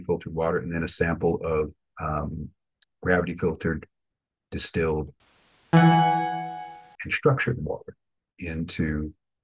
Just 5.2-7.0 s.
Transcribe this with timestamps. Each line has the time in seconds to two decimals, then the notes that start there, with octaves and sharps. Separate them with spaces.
5.73 E3 F#5 G#5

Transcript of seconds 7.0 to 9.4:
and structured water into